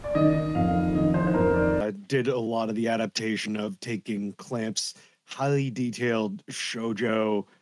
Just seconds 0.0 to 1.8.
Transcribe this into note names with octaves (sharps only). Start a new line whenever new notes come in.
D5
D#3 D#5
F2 F5
D#3 D#5
C5
C5
F2 A#4
D5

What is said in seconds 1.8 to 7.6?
Uh, did a lot of the adaptation of taking Clamp's highly detailed shojo